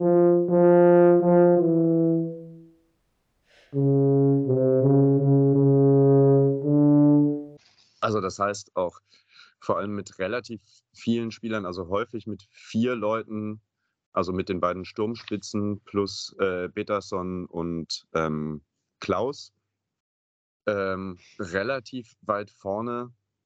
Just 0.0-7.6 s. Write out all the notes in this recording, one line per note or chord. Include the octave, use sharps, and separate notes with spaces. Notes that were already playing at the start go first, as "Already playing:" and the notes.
Already playing: F3
F3
F3
E3
C#3
C3
C#3
C#3
C#3
D3